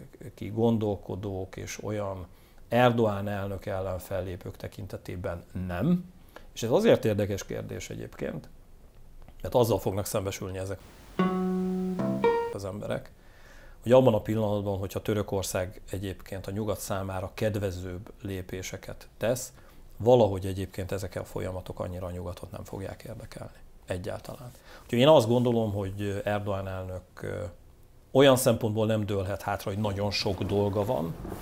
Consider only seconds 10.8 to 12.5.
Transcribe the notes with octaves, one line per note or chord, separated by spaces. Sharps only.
F#3
C2
A#4